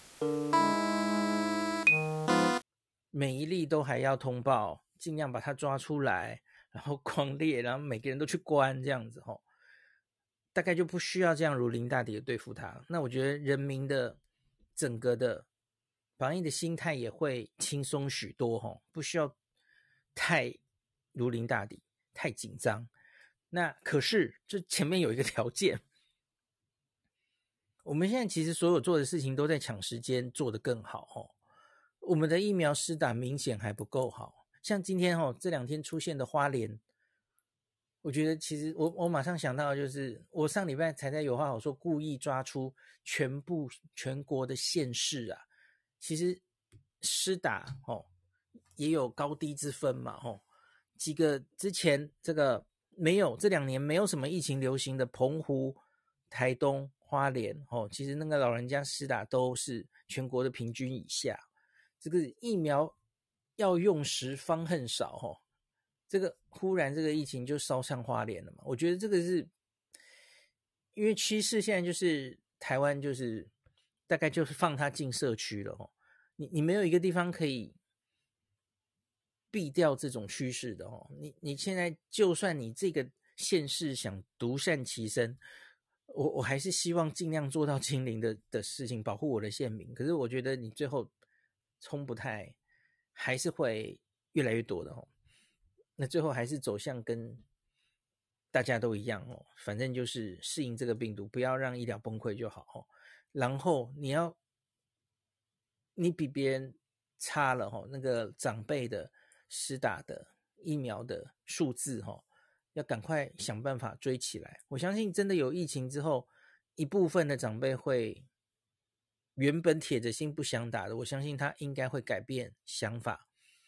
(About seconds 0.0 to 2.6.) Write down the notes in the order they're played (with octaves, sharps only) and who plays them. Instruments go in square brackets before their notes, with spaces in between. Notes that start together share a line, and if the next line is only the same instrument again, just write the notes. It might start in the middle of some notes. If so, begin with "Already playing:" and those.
[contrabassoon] D3 [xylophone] A#4
[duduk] G#3 [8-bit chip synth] E4 [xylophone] B5
[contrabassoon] G#2
[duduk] D#3 [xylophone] D#7
[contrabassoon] G#2 [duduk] F3 [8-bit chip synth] B3 F4